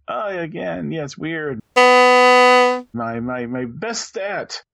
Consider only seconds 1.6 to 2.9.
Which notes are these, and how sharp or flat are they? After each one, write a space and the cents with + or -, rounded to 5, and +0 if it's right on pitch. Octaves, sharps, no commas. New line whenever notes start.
B3 +20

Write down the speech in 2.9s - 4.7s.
My my my best stat.